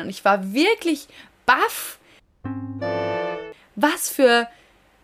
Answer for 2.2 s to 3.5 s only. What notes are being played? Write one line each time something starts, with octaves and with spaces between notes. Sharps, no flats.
G#2 C4 C#4
E3 F3 A4 D5